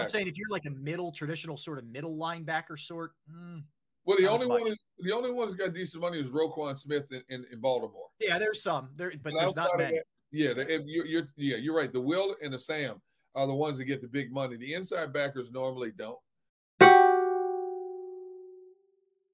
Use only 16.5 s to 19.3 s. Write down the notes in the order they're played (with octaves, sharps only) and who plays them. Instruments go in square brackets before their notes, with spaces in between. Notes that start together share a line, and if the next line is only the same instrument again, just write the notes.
[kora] F#4 G4 F#5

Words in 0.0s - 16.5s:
I'm saying if you're like a middle, traditional sort of middle linebacker sort. Mm, well, the only one, is, the only one who's got decent money is Roquan Smith in, in, in Baltimore. Yeah, there's some there, but there's not many. That, yeah, the, you're, you're, yeah, you're right. The Will and the Sam are the ones that get the big money. The inside backers normally don't.